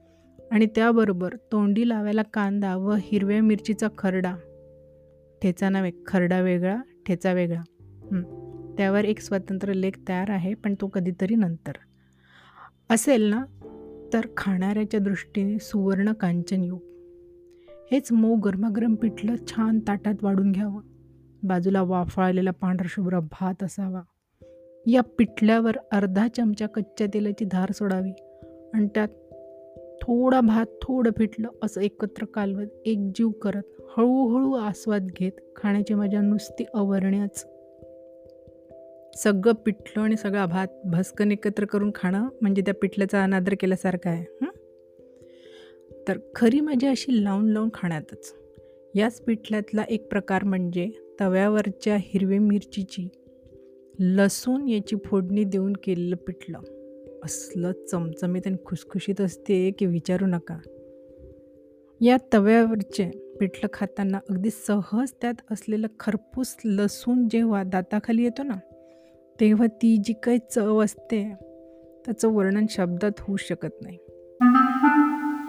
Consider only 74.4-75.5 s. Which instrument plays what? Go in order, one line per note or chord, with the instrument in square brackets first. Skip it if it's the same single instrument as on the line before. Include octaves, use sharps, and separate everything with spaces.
[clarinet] B3
C4
D4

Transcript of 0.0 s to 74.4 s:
आणि त्याबरोबर तोंडी लावायला कांदा व हिरव्या मिरचीचा खरडा. ठेचा नव्हे खरडा वेगळा ठेचा वेगळा. त्यावर एक स्वतंत्र लेख तयार आहे पण तो कधीतरी नंतर. असेल ना? तर खाणाऱ्याच्या दृष्टीने सुवर्ण कांचन योग. हेच मऊ गरमागरम पिठलं छान ताटात वाढून घ्यावं. बाजूला वाफाळलेला पांढरशुभ्र भात असावा. या पिठल्यावर अर्धा चमचा कच्च्या तेलाची धार सोडावी आणि त्यात थोडा भात थोडं पिठलं असं एकत्र कालवत एकजीव करत हळूहळू आस्वाद घेत खाण्याची मजा नुसती अवर्ण्याच सगळं पिठलं आणि सगळा भात भस्कन एकत्र करून खाणं म्हणजे त्या पिठल्याचा अनादर केल्यासारखं आहे तर खरी मजा अशी लावून लावून खाण्यातच. याच पिठल्यातला एक प्रकार म्हणजे तव्यावरच्या हिरवी मिरचीची लसूण याची फोडणी देऊन केलेलं पिठलं. असलं चमचमीत आणि खुसखुशीत असते की विचारू नका. या तव्यावरचे पिठलं खाताना अगदी सहज त्यात असलेलं खरपूस लसूण जेव्हा दाताखाली येतो ना तेव्हा ती जी काही चव असते त्याचं वर्णन शब्दात होऊ शकत नाही.